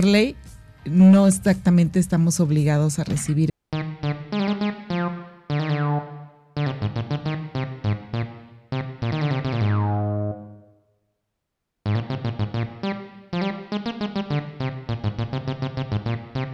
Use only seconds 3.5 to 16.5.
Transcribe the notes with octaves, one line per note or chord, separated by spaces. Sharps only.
D#3
D3
G#3
G3
G#3
G#3
F3
D3
D#3
D3
D3
C3
G#2
A#2
D3
D#3
C3
G#2
A#2
C3
A#2
D#3
D3
C3
C3
A#2
G#2
G#2
A#2
C3
A#2
G#2
A#2
G3
F3
G3
G#3
A#3
G#3
G3
D3
C3
A#2
G#2
A#2
C3
C3
C3
C3
G#2
A#2
C3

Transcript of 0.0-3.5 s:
ley no exactamente estamos obligados a recibir